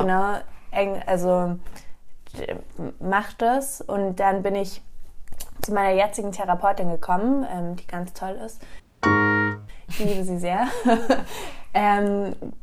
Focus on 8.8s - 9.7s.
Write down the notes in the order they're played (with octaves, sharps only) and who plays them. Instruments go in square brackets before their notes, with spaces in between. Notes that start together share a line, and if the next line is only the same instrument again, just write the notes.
[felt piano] G#2 C#6 [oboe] A#4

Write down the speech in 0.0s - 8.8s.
Genau. Eng- Also mach das. Und dann bin ich zu meiner jetzigen Therapeutin gekommen, ähm, die ganz toll ist.